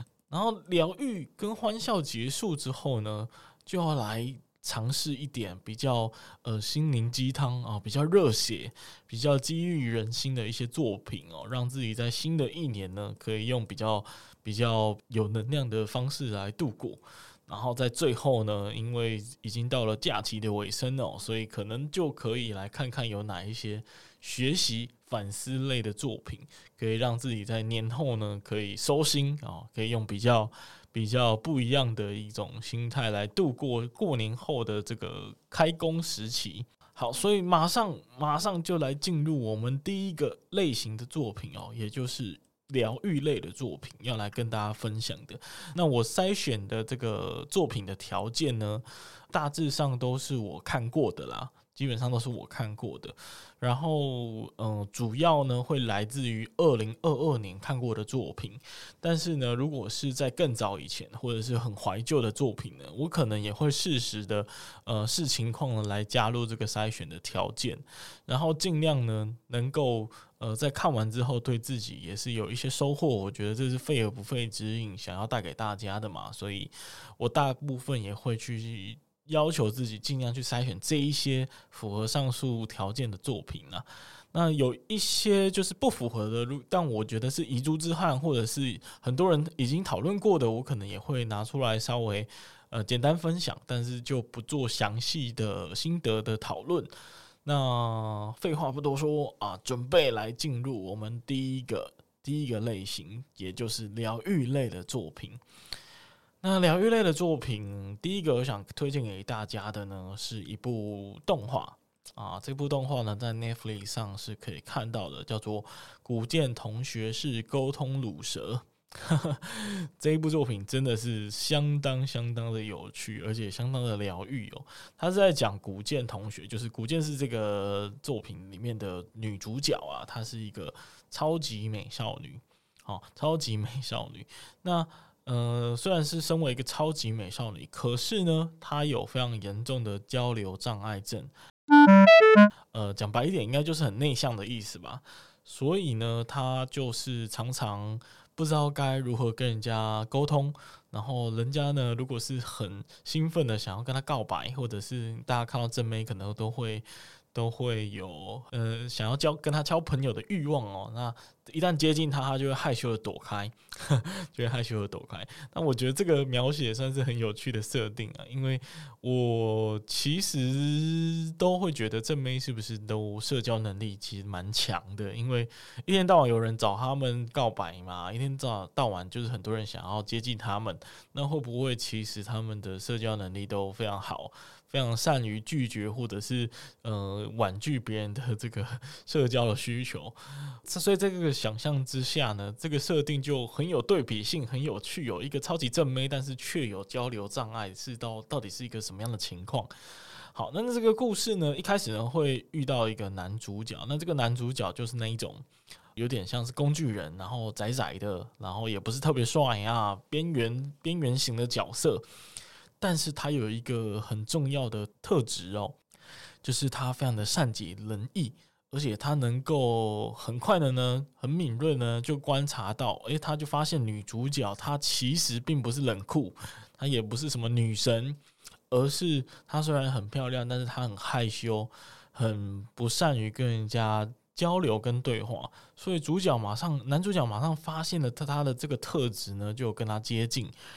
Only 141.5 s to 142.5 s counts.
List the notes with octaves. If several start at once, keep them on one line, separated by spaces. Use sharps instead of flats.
D4
G3
E5
A4
G#3